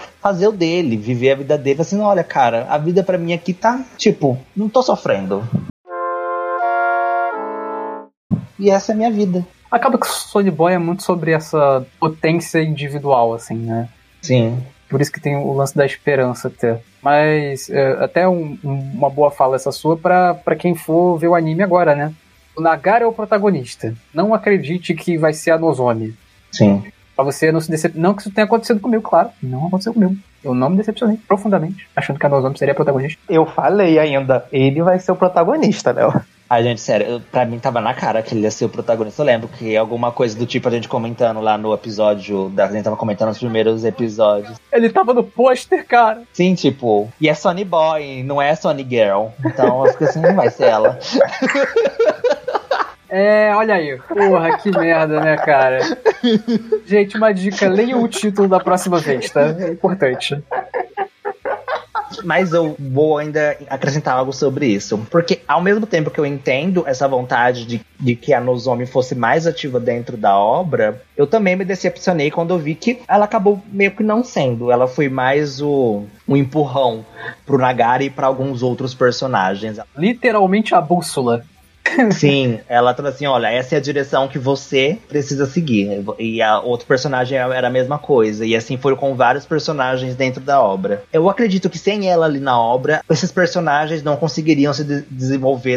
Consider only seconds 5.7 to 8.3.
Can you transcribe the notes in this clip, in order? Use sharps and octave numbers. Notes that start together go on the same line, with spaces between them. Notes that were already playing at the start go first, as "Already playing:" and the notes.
F4 A4 C5
F4 A#4 C#5 F5
G#3 C#4 E4 A4